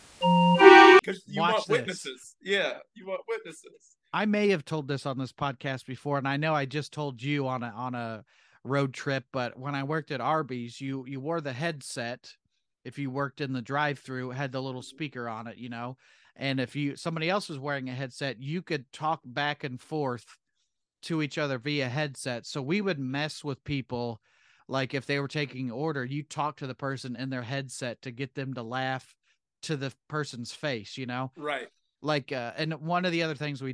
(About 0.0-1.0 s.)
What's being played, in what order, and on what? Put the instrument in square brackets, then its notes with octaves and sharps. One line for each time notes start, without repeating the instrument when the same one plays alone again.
[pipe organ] F3 A#5
[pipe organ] E4 G5 A#5 [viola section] F#4 G4